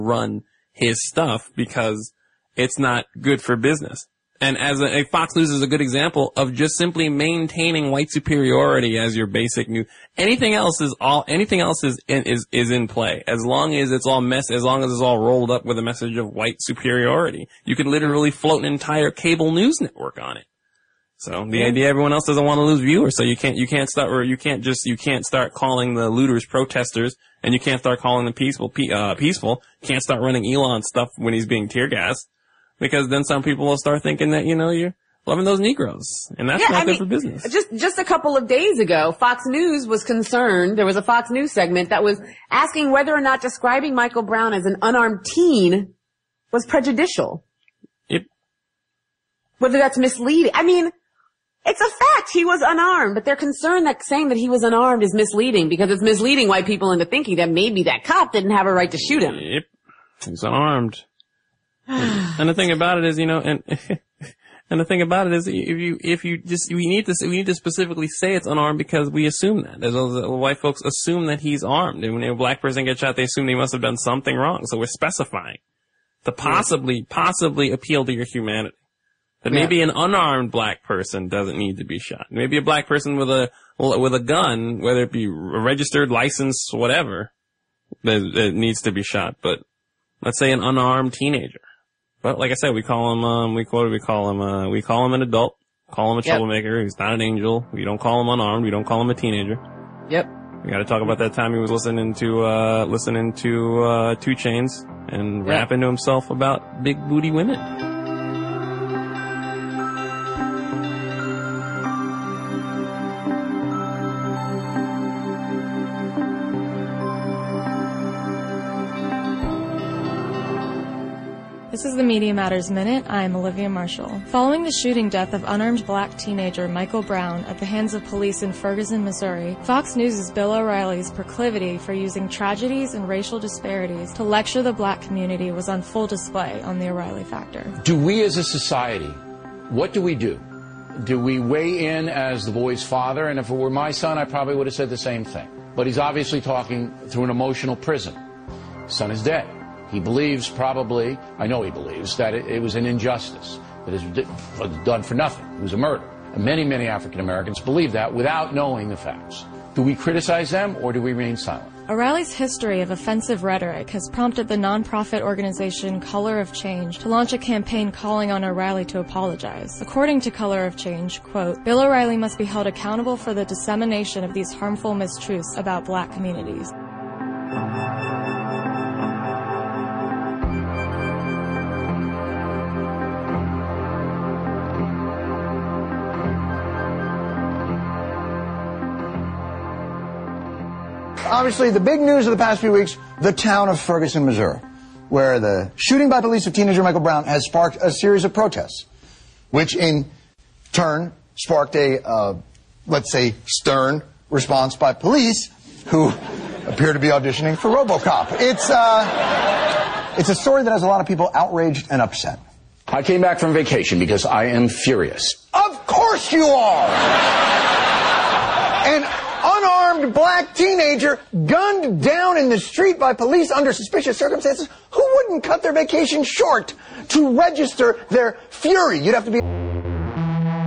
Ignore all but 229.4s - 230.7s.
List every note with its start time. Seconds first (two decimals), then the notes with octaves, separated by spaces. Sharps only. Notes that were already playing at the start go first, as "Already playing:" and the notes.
Already playing: F2
229.85 F2
229.95 E2
230.06 A#2
230.16 E3